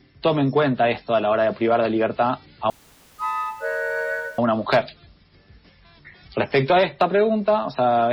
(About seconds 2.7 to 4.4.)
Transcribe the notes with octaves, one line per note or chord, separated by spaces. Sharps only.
A5 B5 D#6
A#4 C#5 D#5 F#6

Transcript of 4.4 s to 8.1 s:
una mujer. Respecto a esta pregunta, o sea,